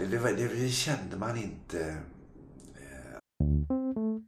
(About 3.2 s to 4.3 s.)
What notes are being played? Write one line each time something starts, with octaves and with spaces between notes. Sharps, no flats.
D2
C4
A3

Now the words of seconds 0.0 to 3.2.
det. Det, var, det, kände man inte. Eh,